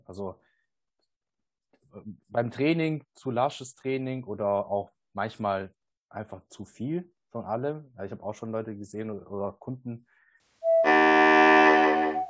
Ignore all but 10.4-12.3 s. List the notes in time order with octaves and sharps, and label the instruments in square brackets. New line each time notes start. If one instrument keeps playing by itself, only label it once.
[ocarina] E5
[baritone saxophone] D#2 [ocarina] F#5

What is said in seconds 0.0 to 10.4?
Also beim Training zu lasches Training oder auch manchmal einfach zu viel von allem. ich habe auch schon Leute gesehen oder, Kunden